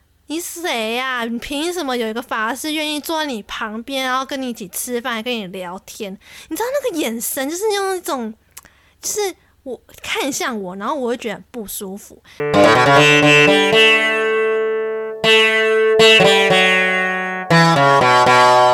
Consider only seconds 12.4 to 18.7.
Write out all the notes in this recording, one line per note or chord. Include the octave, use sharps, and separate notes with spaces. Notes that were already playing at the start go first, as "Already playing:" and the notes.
Already playing: D3
G2
A2
B2
C#3
D3
D3
G3
A3
A3
A3
F#3
G3
F#3
E3
C#3
B2
B2